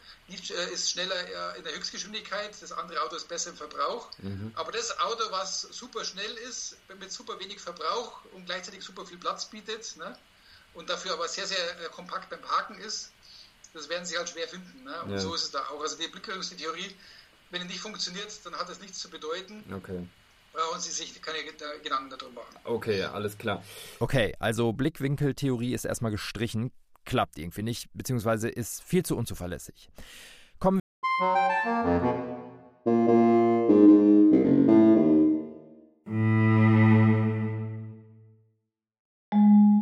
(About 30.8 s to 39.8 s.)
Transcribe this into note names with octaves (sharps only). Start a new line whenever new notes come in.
C6
F#3
G5
A5
A#3
F2
B2
A#2
A#2
G#2
G#2
C2
F#1
A2
D#2
A2 A3
G#3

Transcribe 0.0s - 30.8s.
äh, ist schneller äh, in der Höchstgeschwindigkeit, das andere Auto ist besser im Verbrauch. Aber das Auto, was super schnell ist, mit super wenig Verbrauch und gleichzeitig super viel Platz bietet ne, und dafür aber sehr, sehr äh, kompakt beim Parken ist, das werden Sie halt schwer finden. Ne? Und Ja. so ist es da auch. Also die Blickrichtungstheorie, wenn die nicht funktioniert, dann hat das nichts zu bedeuten. Okay. Brauchen Sie sich keine Ged- Gedanken darüber machen. Okay, alles klar. Okay, also Blickwinkeltheorie ist erstmal gestrichen, klappt irgendwie nicht, beziehungsweise ist viel zu unzuverlässig. Kommen